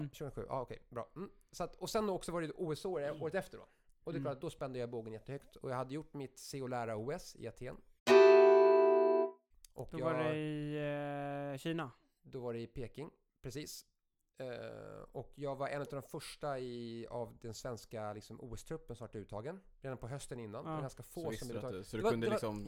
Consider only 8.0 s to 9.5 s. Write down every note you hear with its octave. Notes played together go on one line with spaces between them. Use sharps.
B3 E4 F#4 G4 A4